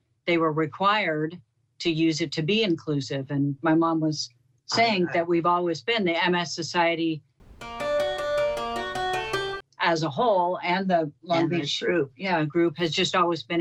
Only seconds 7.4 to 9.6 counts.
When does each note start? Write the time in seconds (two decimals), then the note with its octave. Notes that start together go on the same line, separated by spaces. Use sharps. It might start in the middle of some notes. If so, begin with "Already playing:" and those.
7.61 A#3
7.80 D4
8.00 F#4
8.18 D4
8.38 A#3
8.57 A#3
8.76 F#4
8.95 F#4
9.13 A3
9.33 G4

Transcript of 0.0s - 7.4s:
they were required to use it to be inclusive, and my mom was saying that we've always been the MS Society